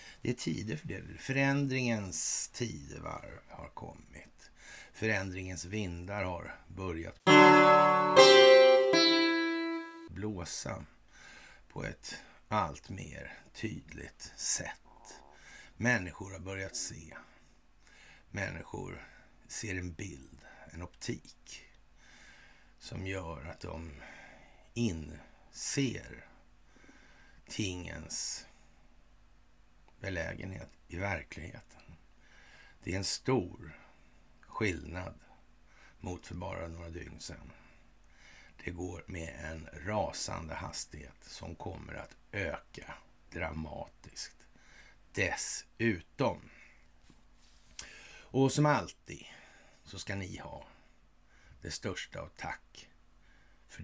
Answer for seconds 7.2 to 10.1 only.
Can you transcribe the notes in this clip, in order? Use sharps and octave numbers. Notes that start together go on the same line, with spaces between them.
D3 F#3
C4 G4 C5
E4